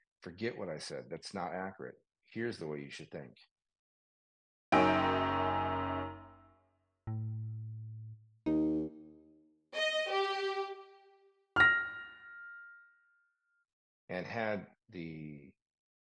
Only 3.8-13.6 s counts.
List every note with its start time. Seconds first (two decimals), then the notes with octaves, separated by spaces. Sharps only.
4.72 F#1 F#2 C#4 D#4 G5 D7
7.07 A2
8.46 D#2 D#4
9.76 D#5
10.11 G4
11.56 F6 A#6